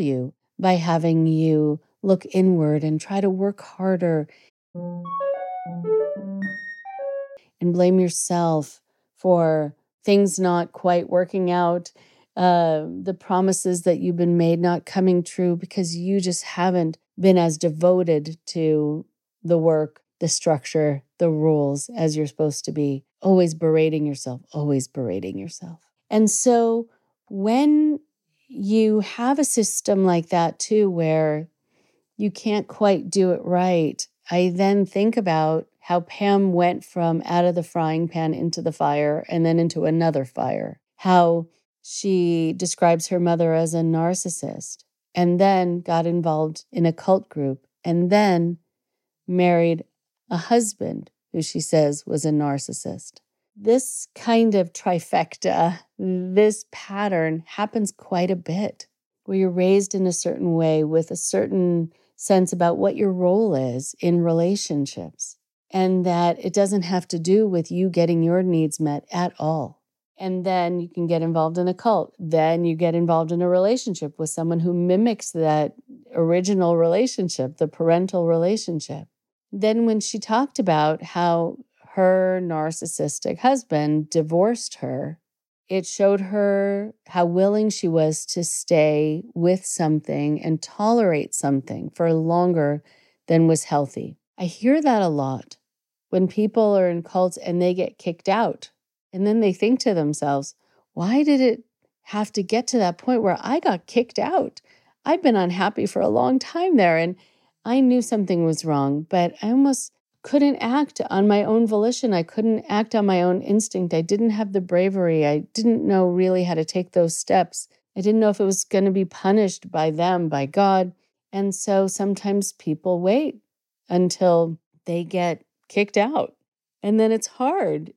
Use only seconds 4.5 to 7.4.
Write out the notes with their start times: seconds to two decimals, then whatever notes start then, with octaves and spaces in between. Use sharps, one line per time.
4.74 F3
5.05 C#6
5.20 C#5
5.34 F#5
5.66 F3
5.84 A4
6.00 D5
6.16 G3
6.42 A#6
6.85 G5
6.99 C#5